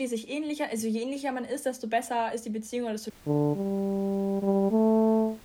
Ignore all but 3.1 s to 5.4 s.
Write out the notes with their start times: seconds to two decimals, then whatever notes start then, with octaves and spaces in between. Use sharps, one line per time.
3.27 D3
3.56 G3
4.42 G3
4.71 A3